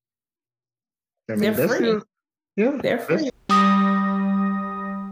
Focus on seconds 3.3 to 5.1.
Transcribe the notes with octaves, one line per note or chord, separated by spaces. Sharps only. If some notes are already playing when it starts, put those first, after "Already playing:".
G3 D#6 A#6